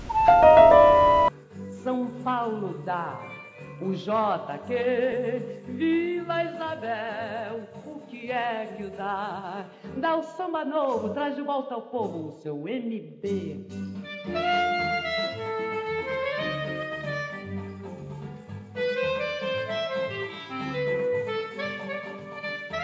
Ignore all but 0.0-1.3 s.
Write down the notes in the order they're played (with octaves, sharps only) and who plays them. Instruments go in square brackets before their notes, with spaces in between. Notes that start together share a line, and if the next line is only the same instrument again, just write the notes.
[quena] A#5
A5
[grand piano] F5
[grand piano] D#5 [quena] A#5
[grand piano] E5
[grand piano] D5 [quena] B5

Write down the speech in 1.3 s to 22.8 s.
São Paulo dá o JQ, Vila Isabel, o que é que dá? Dá o samba novo, traz de volta ao povo o seu MB.